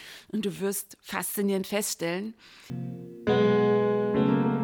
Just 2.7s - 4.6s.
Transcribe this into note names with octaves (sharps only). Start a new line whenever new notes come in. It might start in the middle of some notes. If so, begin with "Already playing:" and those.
Already playing: C3 F3 A#3
B2 F#3 G#3 B3
C#3 F#3 A3 B3
A#3
A#3